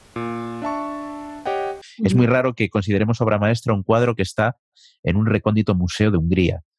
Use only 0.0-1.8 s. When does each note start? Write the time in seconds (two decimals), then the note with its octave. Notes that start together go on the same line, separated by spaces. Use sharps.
0.16 A#2
0.62 D4 E5 A5 C#6
1.45 G4 C#5 D#5 F#5 G5